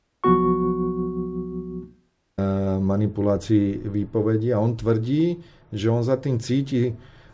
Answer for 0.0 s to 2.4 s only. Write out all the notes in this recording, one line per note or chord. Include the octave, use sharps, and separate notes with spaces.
C2 F3 F#3 B3 F#4 C#6